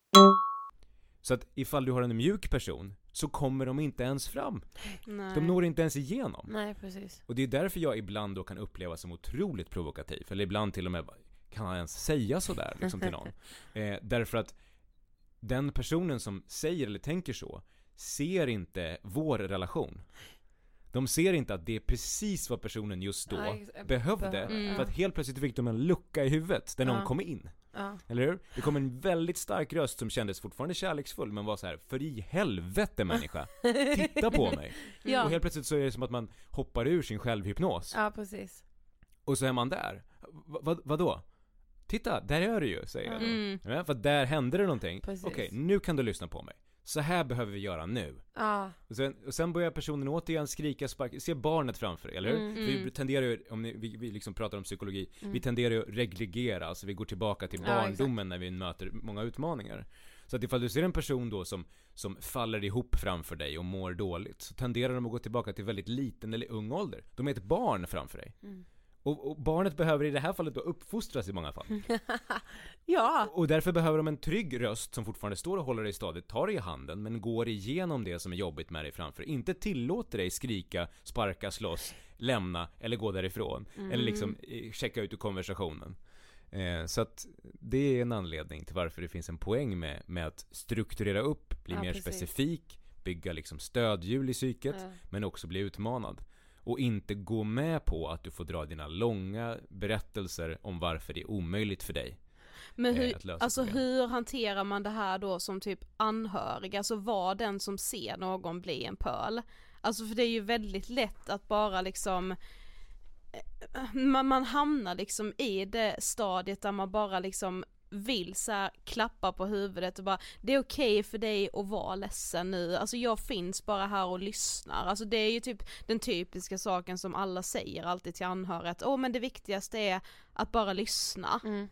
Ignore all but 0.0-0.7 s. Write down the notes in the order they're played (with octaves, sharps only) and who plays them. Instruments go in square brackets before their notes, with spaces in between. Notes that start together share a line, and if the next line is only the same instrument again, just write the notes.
[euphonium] G3 [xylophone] C#6 E6